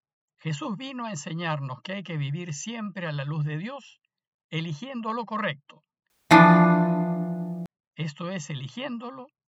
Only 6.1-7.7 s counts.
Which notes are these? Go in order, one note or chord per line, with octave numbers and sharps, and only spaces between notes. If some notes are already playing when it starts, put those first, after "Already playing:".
E3 F3 D4